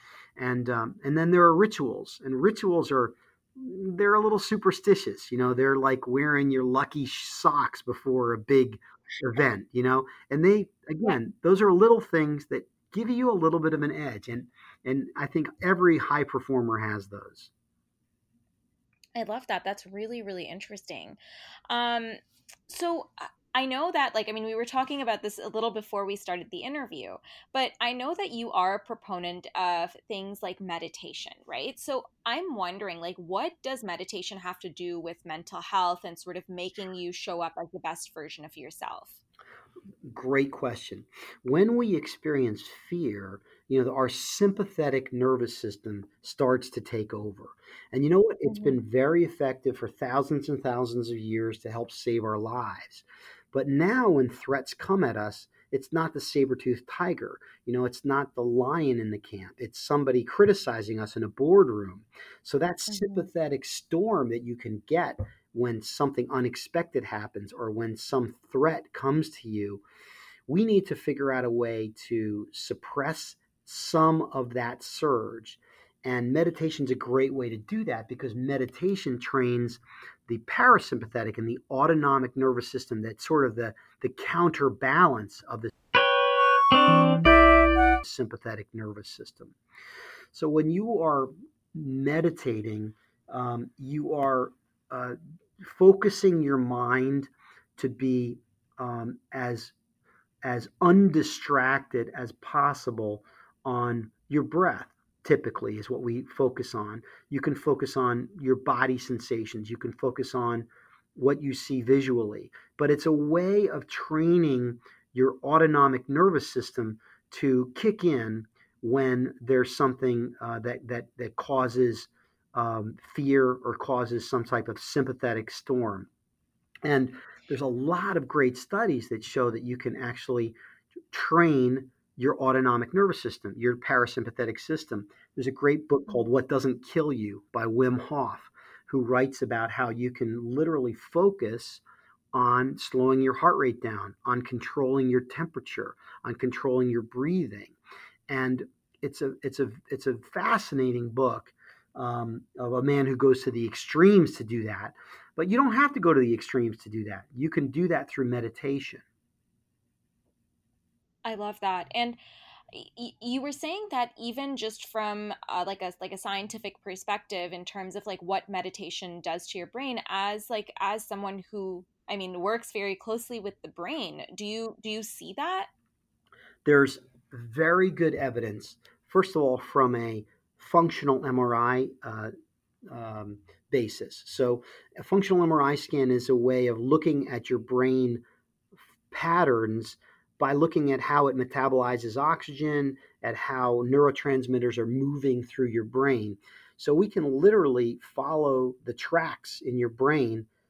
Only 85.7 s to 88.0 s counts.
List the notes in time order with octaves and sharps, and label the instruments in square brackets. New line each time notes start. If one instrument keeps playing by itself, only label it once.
[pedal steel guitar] B4 C#5 G5
[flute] C#6
[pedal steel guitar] C4 D4
[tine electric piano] E3
[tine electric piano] A#1 E4 G6 [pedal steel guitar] D5 [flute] E5
[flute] F#5